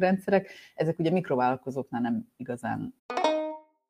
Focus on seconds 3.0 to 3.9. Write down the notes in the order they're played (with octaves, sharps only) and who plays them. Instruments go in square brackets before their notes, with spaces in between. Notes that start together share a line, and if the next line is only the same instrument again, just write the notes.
[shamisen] B3
F#4
D#4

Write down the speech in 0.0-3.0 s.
rendszerek, ezek ugye mikrovállalkozóknál nem igazán